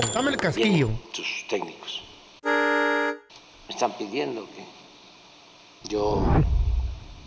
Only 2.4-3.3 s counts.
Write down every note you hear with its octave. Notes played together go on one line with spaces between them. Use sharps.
D4 G#4 A#4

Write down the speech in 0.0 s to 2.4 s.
Dame el casquillo. tus técnicos